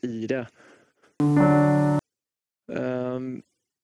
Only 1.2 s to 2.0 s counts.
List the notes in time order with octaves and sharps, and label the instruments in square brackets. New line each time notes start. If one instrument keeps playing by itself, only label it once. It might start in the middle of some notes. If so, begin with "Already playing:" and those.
Already playing: [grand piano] D3
F#3 D4